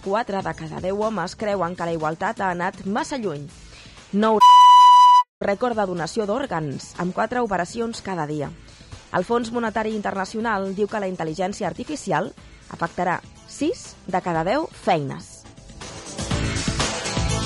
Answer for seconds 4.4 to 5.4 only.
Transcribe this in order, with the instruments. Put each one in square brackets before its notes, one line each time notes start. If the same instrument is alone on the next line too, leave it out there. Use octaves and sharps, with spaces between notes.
[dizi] B5